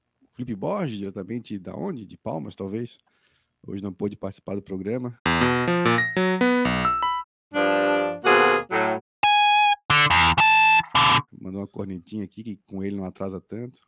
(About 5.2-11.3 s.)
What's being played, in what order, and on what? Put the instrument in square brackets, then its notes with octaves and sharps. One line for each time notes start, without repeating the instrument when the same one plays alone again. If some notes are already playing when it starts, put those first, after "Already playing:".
[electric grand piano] E2
B2
F3
A#2
A#6
F#3
B3
B1
E6
B5
[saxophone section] G2 F3 D4
D#2 B2 A#3 C4 F#4 G#4
A2 F#3
[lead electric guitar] G#5
D3
E2
E3 A5
B2 D3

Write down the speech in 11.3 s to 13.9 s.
Mandou uma cornetinha aqui que com ele não atrasa tanto.